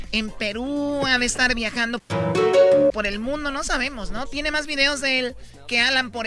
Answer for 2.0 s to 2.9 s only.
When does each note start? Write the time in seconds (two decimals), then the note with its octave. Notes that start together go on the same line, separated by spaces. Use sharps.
2.10 F#2 A#2 E3
2.35 A3 A#3 F#4
2.53 F#4 A#4 C#5
2.71 D2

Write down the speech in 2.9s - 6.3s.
por el mundo, no sabemos, ¿no? Tiene más videos de él que Alan por